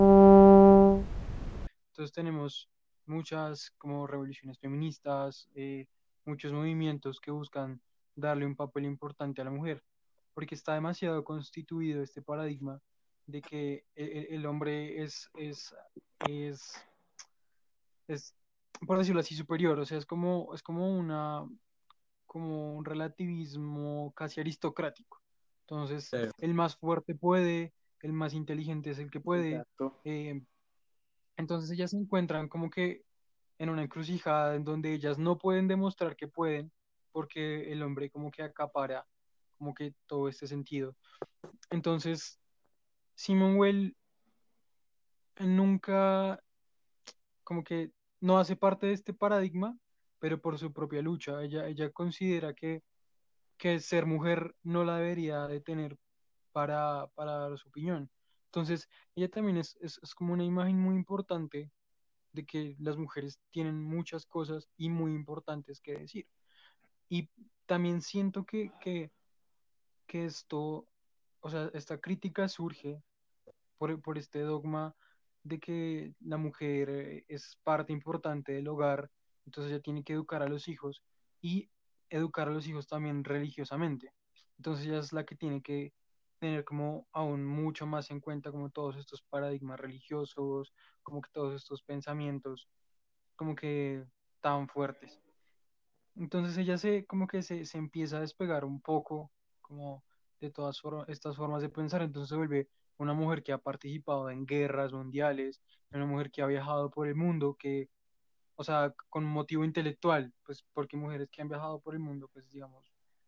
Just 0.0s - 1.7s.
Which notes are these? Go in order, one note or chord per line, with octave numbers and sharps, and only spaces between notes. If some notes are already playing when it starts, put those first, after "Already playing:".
Already playing: G3